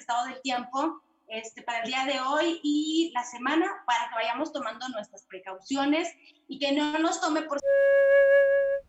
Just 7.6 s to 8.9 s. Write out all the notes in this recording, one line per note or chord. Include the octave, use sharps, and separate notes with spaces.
C#5